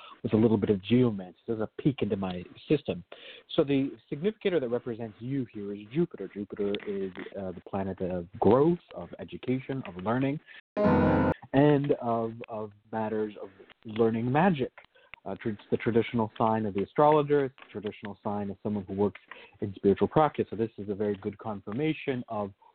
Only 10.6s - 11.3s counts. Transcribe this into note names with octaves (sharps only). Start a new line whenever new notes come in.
G#3
F1 F2 D#3 B3
C4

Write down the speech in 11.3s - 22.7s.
and of of matters of learning magic. Uh, it's the traditional sign of the astrologer. It's the traditional sign of someone who works in spiritual practice. So this is a very good confirmation of